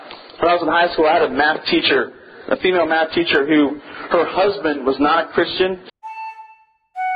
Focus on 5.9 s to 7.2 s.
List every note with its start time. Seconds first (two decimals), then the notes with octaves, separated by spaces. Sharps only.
6.03 A5
6.95 F#5